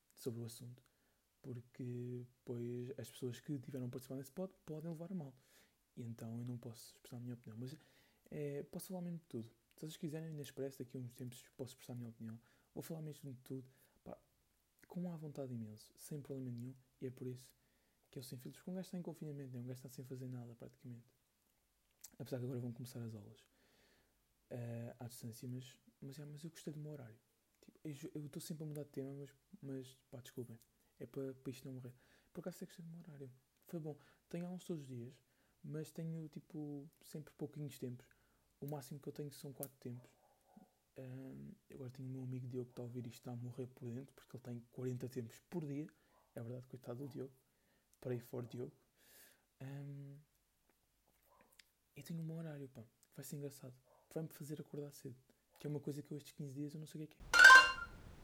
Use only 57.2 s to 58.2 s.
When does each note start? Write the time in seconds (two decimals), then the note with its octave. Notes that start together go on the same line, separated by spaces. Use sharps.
57.34 F6
57.39 F#6
57.44 G6
57.50 C6
57.55 F6